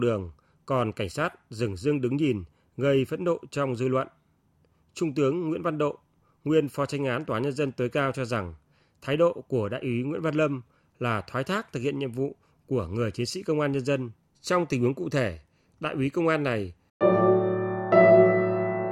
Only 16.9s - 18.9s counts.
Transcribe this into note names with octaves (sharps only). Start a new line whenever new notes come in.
A2 F#3 D5
A2 F#3 E5